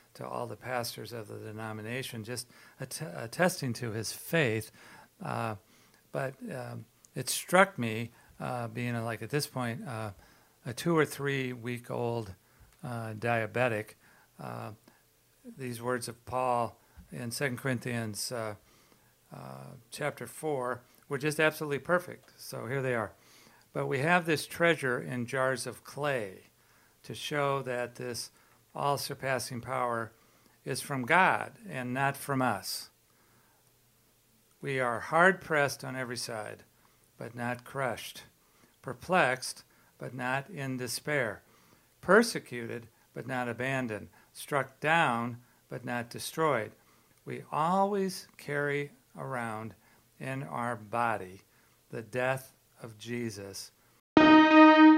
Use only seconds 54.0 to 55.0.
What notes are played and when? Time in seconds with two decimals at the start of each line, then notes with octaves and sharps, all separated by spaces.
54.17 D#4
54.51 D#4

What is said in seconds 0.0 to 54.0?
to all the pastors of the denomination, just att- attesting to his faith. Uh, but um, it struck me, uh, being a, like at this point uh, a two or three week old uh, diabetic, uh, these words of Paul in 2 Corinthians uh, chapter 4 were just absolutely perfect. So here they are. But we have this treasure in jars of clay to show that this all surpassing power is from God and not from us. We are hard pressed on every side, but not crushed, perplexed, but not in despair, persecuted, but not abandoned, struck down, but not destroyed. We always carry around in our body the death of Jesus